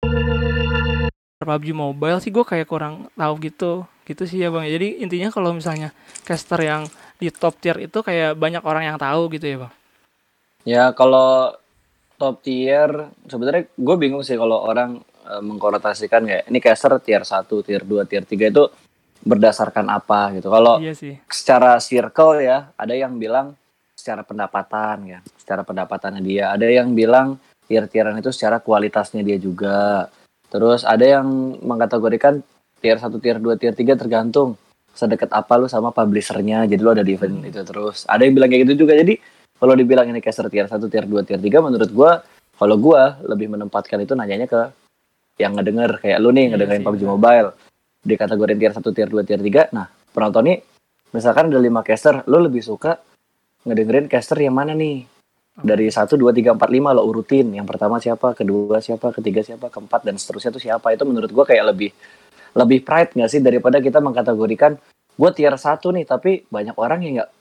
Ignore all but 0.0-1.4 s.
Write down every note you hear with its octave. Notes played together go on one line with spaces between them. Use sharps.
D2 A#3 B4 A5 F6